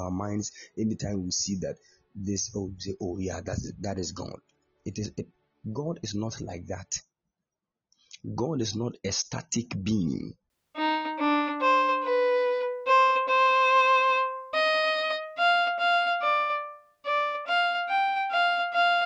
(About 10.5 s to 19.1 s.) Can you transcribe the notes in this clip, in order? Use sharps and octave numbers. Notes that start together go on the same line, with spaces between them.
D#4
D4
C5
B4
C5
C5
D#5
F5
F5
D5
D5
F5
G5
F5
F5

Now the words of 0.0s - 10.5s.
our minds anytime we see that this, oh, say, Oh, yeah, that's that is God. It is it, God is not like that. God is not a static being